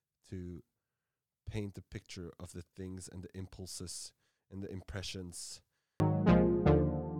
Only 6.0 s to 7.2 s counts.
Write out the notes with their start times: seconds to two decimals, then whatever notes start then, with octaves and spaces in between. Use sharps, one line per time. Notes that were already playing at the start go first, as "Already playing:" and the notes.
Already playing: G#2 D#3 F#3
6.26 C2 A#2 F3 G#3
6.65 D#2 D3 F3